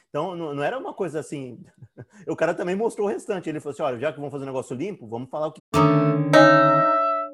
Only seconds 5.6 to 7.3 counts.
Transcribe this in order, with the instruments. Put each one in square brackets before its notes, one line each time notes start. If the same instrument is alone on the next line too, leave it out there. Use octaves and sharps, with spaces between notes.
[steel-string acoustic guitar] D3 D#3 C#4 [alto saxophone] A3 [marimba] D4 A#5 D#6
[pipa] D#4 [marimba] C#5 G#5 [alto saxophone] E5